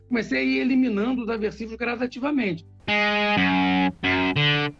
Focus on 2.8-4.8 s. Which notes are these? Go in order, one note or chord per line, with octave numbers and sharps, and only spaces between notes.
G#3
F#2
F#2
D3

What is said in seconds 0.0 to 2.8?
Comecei a ir eliminando os aversivos gradativamente.